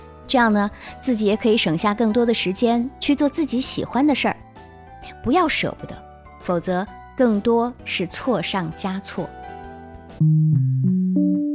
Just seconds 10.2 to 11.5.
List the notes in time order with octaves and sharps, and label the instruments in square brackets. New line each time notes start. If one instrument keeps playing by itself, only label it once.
[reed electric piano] D#3
C3
F#3
D4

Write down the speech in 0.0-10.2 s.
这样呢，自己也可以省下更多的时间去做自己喜欢的事儿。不要舍不得，否则更多是错上加错。